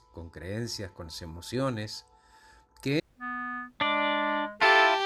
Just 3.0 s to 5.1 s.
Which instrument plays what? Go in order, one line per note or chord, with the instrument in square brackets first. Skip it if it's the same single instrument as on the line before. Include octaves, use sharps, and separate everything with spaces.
[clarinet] B3
[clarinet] G#3 [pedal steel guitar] D4 D5
[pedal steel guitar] E4 F4 [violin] G4 [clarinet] A4 [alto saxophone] A5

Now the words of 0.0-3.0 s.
con creencias, con emociones, que